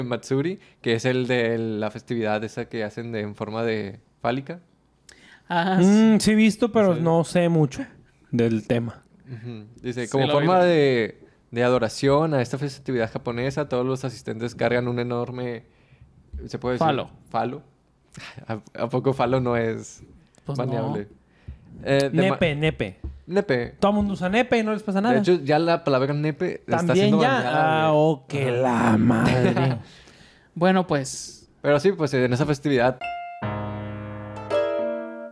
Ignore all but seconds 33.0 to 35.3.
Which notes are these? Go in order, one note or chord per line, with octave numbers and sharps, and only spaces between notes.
F5 E7
C2 G#2
A4
E4 G#4 A#4 D5 E5
A#3